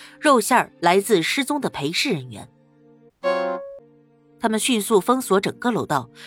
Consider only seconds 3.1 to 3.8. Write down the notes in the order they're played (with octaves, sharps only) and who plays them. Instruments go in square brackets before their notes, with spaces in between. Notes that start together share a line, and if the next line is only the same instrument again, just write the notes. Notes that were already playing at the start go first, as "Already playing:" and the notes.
[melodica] F#3 C4 F4 [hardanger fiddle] C#5